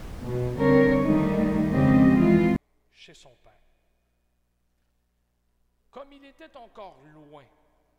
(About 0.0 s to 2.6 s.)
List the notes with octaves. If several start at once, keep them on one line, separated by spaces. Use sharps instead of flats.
B2
D3 G3 C4 A#4 C#5
D#3 G3 A3 D#4
F2 C#3 G#3 C4 G4 D#5
E3 G#3 C4 F4